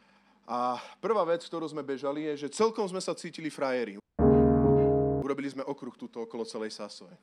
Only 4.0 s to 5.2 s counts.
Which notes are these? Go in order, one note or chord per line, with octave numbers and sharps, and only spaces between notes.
D#2 C#3 G#3
C#3 G#3 D#4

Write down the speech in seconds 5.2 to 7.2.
Urobili sme okruh túto okolo celej Sasove.